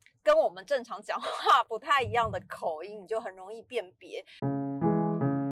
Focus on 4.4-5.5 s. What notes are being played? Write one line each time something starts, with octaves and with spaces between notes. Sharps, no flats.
C#3
E3 G#3
C#3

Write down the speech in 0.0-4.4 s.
跟我们正常讲话不太一样的口音，你就很容易辨别。